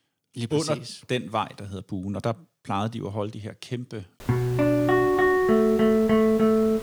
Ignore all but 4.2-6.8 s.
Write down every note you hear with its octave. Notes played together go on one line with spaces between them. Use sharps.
B2
D4
F#4
F#4
A3
A3
A3
A3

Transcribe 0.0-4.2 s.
lige under præcis. den vej, der hedder buen, og der plejede de jo at holde de her kæmpe